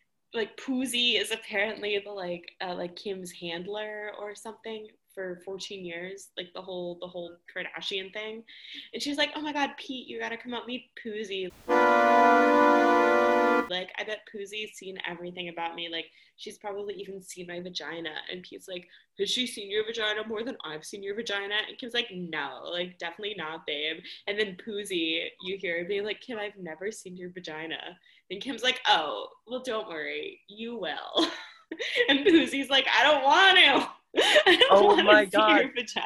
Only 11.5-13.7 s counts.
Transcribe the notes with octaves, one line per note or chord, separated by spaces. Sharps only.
A#3 B3 D4 F4 B4